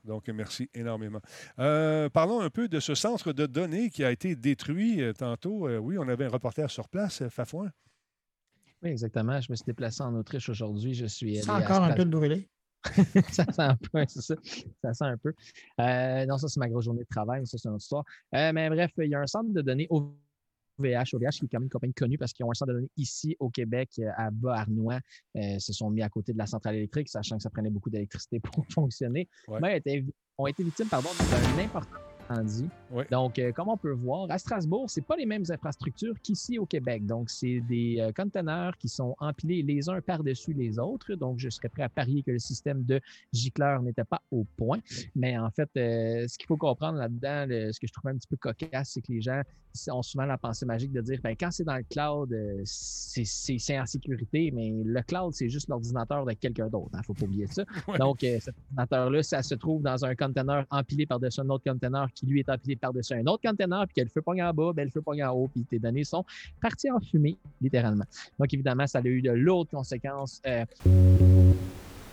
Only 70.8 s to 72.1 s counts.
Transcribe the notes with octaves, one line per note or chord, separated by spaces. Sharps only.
F#2
F#2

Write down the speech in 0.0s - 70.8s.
Donc, merci énormément. Euh, parlons un peu de ce centre de données qui a été détruit tantôt. Euh, oui, on avait un reporter sur place, Fafouin. Oui, exactement. Je me suis déplacé en Autriche aujourd'hui. Je suis C'est encore un peu de brûlé. ça sent un peu, c'est ça. Ça sent un peu. Euh, non, ça, c'est ma grosse journée de travail, mais ça, c'est une autre histoire. Euh, mais bref, il y a un centre de données OVH, OVH, qui est quand même une compagnie connue parce qu'ils ont un centre de données ici au Québec, euh, à Bas-Arnois. Euh, se sont mis à côté de la centrale électrique, sachant que ça prenait beaucoup d'électricité pour fonctionner. Ouais. Mais ont été victimes d'un important Donc, euh, comme on peut voir, à Strasbourg, c'est pas les mêmes infrastructures qu'ici au Québec. Donc, c'est des euh, conteneurs qui sont empilés les uns par-dessus les autres. Donc, je serais prêt à parier que le système de gicleur n'était pas au point. Mais en fait, euh, ce qu'il faut comprendre là-dedans, le- ce que je trouve un petit peu cocasse, c'est que les gens ont souvent la pensée magique de dire, ben, quand c'est dans le cloud, euh, c'est en sécurité, mais le cloud, c'est juste l'ordinateur de quelqu'un d'autre. Il ne faut pas oublier ça. Donc, cet ordinateur-là, ça se trouve dans un conteneur empilé par-dessus un autre conteneur qui qui lui est empilé par-dessus un autre container, puis que le feu pogne en bas, ben, le feu pogne en haut, puis tes données sont parties en fumée, littéralement. Donc, évidemment, ça a eu de lourdes conséquences euh,